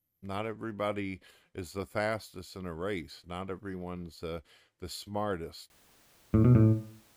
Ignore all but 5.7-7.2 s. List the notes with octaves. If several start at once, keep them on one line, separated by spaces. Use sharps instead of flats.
A2
B2
A2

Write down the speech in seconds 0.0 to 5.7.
Not everybody is the fastest in a race. Not everyone's the smartest.